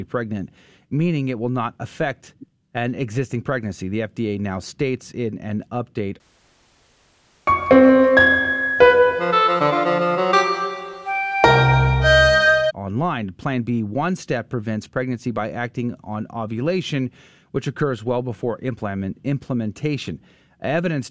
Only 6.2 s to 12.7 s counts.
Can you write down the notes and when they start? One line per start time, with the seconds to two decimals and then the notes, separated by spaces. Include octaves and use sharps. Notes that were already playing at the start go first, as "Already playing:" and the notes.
7.47 C#6
7.71 C4
8.17 G#6
8.80 B4
9.20 F3
9.32 A4
9.48 F3
9.60 D3
9.72 F4
9.85 F3
9.99 F3
10.17 F#3
10.33 G4
11.06 G5
11.44 C2 A#4
12.04 D#5 G6